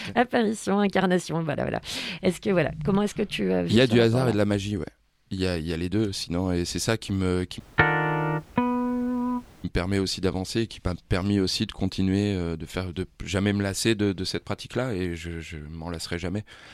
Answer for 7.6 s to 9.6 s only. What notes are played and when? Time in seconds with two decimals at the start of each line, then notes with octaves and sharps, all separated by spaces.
7.79 D#3 D4 F4 A4 A#4 F#5
8.58 B3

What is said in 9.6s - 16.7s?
me permet aussi d'avancer, qui m'a permis aussi de continuer, euh, de faire, de jamais me lasser de, de cette pratique-là, et je, je m'en lasserai jamais.